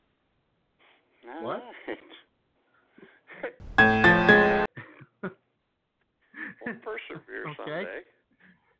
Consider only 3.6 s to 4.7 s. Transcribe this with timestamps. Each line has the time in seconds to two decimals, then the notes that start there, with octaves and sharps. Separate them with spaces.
3.78 A2 G#6
4.04 F3 A6
4.29 G#3 G#6